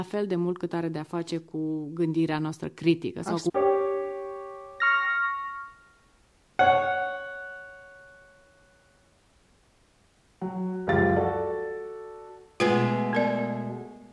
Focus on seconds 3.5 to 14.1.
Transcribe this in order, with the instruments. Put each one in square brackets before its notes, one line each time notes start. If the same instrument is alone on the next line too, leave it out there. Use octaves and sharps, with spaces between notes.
[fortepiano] G4 C#5
[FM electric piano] C#6 F6 A#6
[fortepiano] C#5 F#5
[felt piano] F#3
C#2 F#2 F3 G4 F5 A6
F#4 A4 D5
[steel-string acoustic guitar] B2 G#3 A3 [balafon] F4 B4 G#5
[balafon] B3 A#4 D5